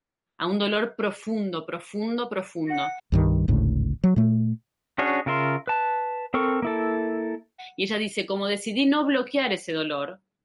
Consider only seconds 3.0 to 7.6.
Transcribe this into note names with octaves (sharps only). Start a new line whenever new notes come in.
C2 G2 D#3
G#1 D2 A2 C#3
F#3
A#2 A3
C#4 D4 F#4 G#4 C#5
C#3 F4 A#4 E5 C6
B4 A5
C4 A4 A#4 C#6
A#3 E4 A4